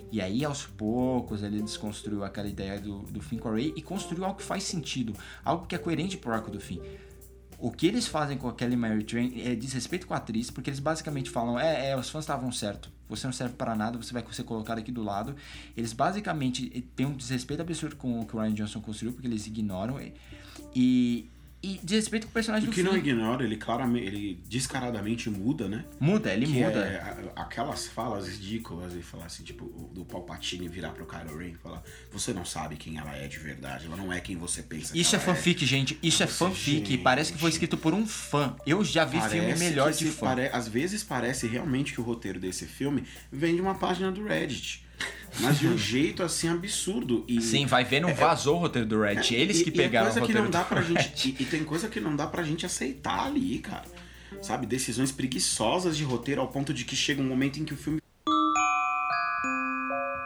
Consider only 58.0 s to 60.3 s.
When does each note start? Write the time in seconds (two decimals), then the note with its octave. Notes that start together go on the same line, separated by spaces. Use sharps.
58.27 D#4 D6 E6
58.56 F#5 C6 D7 D#7
59.10 F5 D#6 F#6 G#6
59.44 C4 D#7
59.90 C#5 F5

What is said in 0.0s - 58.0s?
E aí, aos poucos, ele desconstruiu aquela ideia do, do Finn com a Rey e construiu algo que faz sentido. Algo que é coerente pro arco do Finn. O que eles fazem com a Kelly Mary Tran é desrespeito com a atriz, porque eles basicamente falam: é, é os fãs estavam certo, você não serve para nada, você vai ser colocado aqui do lado. Eles basicamente eh, têm um desrespeito absurdo com o que o Ryan Johnson construiu, porque eles ignoram. E, e, desrespeito com o personagem O do que não Finn. ignora, ele claramente, ele descaradamente muda, né? Muda, ele que muda. é aquelas falas ridículas e falar assim, tipo, o- do Palpatine virar pro Kylo Ren e falar: Você não sabe quem ela é de verdade, ela não é quem você pensa. que Isso é ela fanfic, gente. Isso é fanfic. gente. Parece que foi escrito por um fã. Eu já vi filme melhor que de fã. pare- Às vezes parece realmente que o roteiro desse filme vem de uma página do Reddit. Mas de um jeito assim absurdo. E Sim, vai ver, não vazou o roteiro do Red. Eles e- que e é pegaram coisa o que roteiro não dá pra Red. gente. E, e tem coisa que não dá pra gente aceitar ali, cara. Sabe? Decisões preguiçosas de roteiro ao ponto de que chega um momento em que o filme